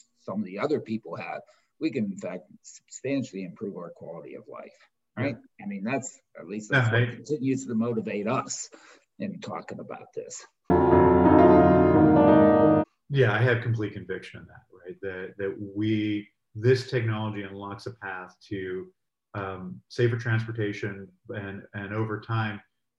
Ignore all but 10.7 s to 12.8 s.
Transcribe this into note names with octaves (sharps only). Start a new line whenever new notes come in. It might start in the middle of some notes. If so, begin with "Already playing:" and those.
Already playing: F2 D3 F#3 F4
F2 D3 F#3
F2 D3 F#3 D#4
F4
D#4
F2 D3 F#3
G#2 D#3 A#3
D4
G#2 D#3 A#3 D#4
D#3 A#3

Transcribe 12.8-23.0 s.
Yeah i have complete conviction in that right? That that we this technology unlocks a path to um, safer transportation and and over time